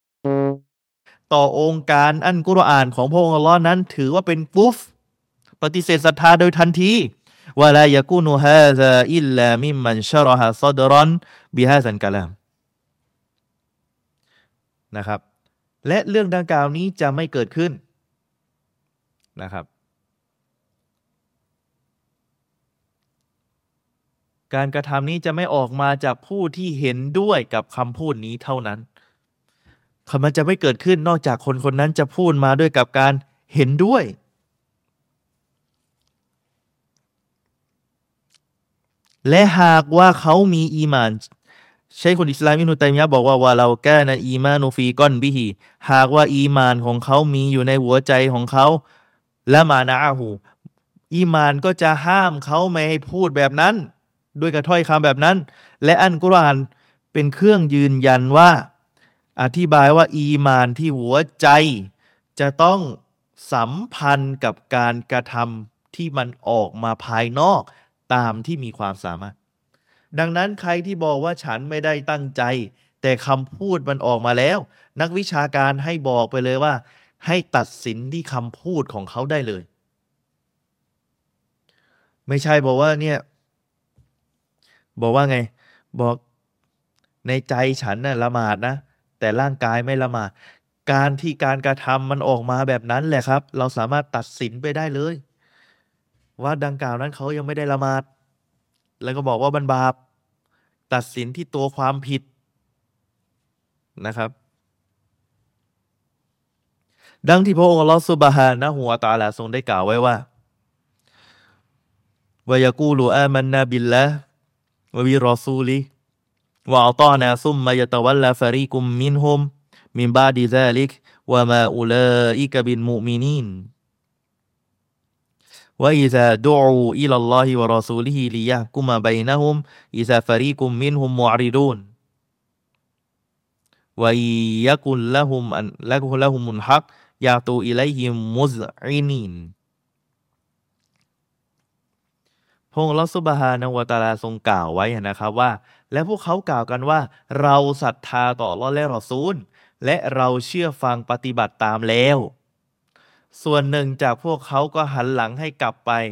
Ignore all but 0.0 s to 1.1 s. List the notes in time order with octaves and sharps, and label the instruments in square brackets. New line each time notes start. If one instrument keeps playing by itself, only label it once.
[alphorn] C#3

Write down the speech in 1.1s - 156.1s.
ต่อองค์การอันกุรอานของพระองค์อัลลอฮ์นั้นถือว่าเป็นกุฟปฏิเสธศรัทธาโดยทันทีวะลายกูนุฮาซาอิลลามิมันชรฮะซดรอนบิฮาซันกะลามนะครับและเรื่องดังกล่าวนี้จะไม่เกิดขึ้นนะครับการกระทำนี้จะไม่ออกมาจากผู้ที่เห็นด้วยกับคำพูดนี้เท่านั้นมันจะไม่เกิดขึ้นนอกจากคนคนนั้นจะพูดมาด้วยกับการเห็นด้วยและหากว่าเขามีอีมานใช่คนอิสลามอินุตัยมียะบอกว่าว่าเราแก้นะอีมานูฟีก้อนบิฮีหากว่าอีมานของเขามีอยู่ในหัวใจของเขาและมานาหูอีมานก็จะห้ามเขาไม่ให้พูดแบบนั้นด้วยกระถ้อยคำแบบนั้นและอันกุรอานเป็นเครื่องยืนยันว่าอธิบายว่า อีมานที่หัวใจจะต้องสัมพันธ์กับการกระทำที่มันออกมาภายนอกตามที่มีความสามารถดังนั้นใครที่บอกว่าฉันไม่ได้ตั้งใจแต่คำพูดมันออกมาแล้วนักวิชาการให้บอกไปเลยว่าให้ตัดสินที่คำพูดของเขาได้เลยไม่ใช่บอกว่าเนี่ยบอกว่าไงบอกในใจฉันน่ะละหมาดนะแต่ร่างกายไม่ละหมาดการที่การกระทำมันออกมาแบบนั้นแหละครับ เราสามารถตัดสินไปได้เลยว่าดังกล่าวนั้นเขายังไม่ได้ละหมาดแล้วก็บอกว่าบันบาปตัดสินที่ตัวความผิดนะครับดังที่พระองค์ลอสุบฮานะหัวตาลาทรงได้กล่าวไว้ว่าวายกูลูอามันนาบิลละ وبرسوله وأطعنا ثم يتولى فريق منهم من بعد ذلك وما أولئك بالمؤمنين. وإذا دعوا إلى الله ورسوله ليحكم بينهم إذا فريق منهم معرضون. وإن يكن لهم أن لهم الحق يعطوا إليهم مذعنين. พงศ์ลอสุบฮานวตาลาทรงกล่าวไว้นะครับว่าและพวกเขากล่าวกันว่าเราศรัทธาต่อรอและรอซูลและเราเชื่อฟังปฏิบัติตามแล้วส่วนหนึ่งจากพวกเขาก็หันหลังให้กลับไป